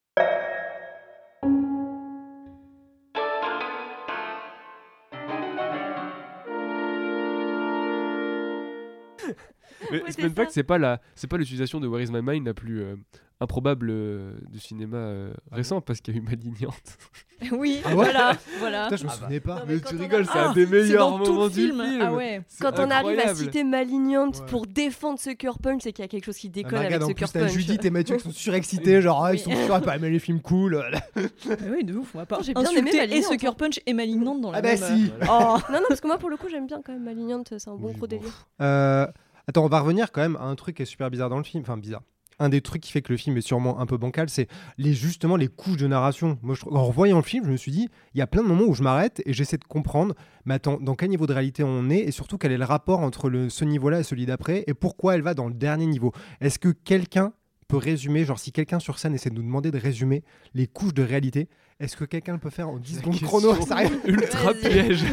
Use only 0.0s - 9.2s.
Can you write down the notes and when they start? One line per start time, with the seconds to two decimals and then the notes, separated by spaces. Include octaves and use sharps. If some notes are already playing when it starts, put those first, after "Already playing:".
0.17 D5 E5
1.43 C#4
3.15 E4 A4 D5
3.42 D3 A#3 F4
3.61 B3
4.08 F3 F#3 A3
5.12 C3 D4
5.28 G#3 D#4 A4 A#4 G5 G#5
5.42 F#4
5.57 B2 E3 F#4 D#5 F#5
5.71 G3 D4 C#5 F5
5.96 F#3 C4
6.47 A3 D4 F4 A#4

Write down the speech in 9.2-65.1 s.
Mais Ouais, c'est pas la, c'est pas l'utilisation de Where Is My Mind la plus euh, improbable euh, du cinéma euh, Ah récent parce qu'il y a eu Malignante. Oui, Ah ouais voilà, voilà. Putain, je me Ah bah. souvenais pas. Non, mais tu on a- rigoles, c'est Ah, un des c'est meilleurs dans tout moments du film. Ah ouais. Quand on arrive à citer Malignante Ouais. pour défendre Sucker Punch, c'est qu'il y a quelque chose qui Ah, décolle avec plus, t'as Punch. Judith et Mathieu qui sont surexcités, genre, ah, ils sont sûrs pas aimer les films cool. Ah oui, de ouf, Non, j'ai bien aimé et Malignante, Sucker Punch et Malignante dans la Ah bah si. Oh. Non, non, parce que moi, pour le coup, j'aime bien quand même Malignante, c'est un bon gros délire. Attends, on va revenir quand même à un truc qui est super bizarre dans le film. Enfin, bizarre. Un des trucs qui fait que le film est sûrement un peu bancal, c'est les, justement les couches de narration. Moi, je, trouve- en revoyant le film, je me suis dit, il y a plein de moments où je m'arrête et j'essaie de comprendre, mais attends, dans quel niveau de réalité on est et surtout quel est le rapport entre le, ce niveau-là et celui d'après et pourquoi elle va dans le dernier niveau. Est-ce que quelqu'un peut résumer, genre si quelqu'un sur scène essaie de nous demander de résumer les couches de réalité, est-ce que quelqu'un le peut faire en 10 La secondes chrono Ultra piège.